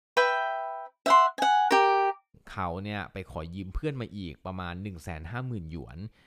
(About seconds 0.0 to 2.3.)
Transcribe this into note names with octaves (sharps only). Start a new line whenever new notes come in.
B4 E5 G5 B5
E5 F#5 C6
F#5 G#5
G4 A#4